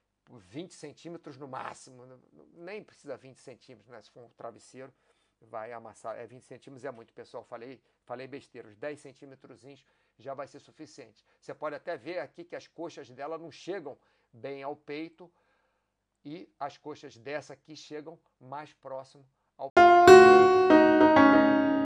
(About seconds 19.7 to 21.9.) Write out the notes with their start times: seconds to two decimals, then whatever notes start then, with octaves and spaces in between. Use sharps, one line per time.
19.77 F4
20.07 F#4
20.70 D#4
21.01 D#4
21.16 C#4
21.33 D#4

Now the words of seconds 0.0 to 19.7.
20 centímetros no máximo. Nem precisa 20 centímetros, né? Se for um travesseiro, vai amassar. É 20 centímetros é muito, pessoal. Falei, falei besteira. Os 10 centímetros já vai ser suficiente. Você pode até ver aqui que as coxas dela não chegam bem ao peito, e as coxas dessa aqui chegam mais próximo ao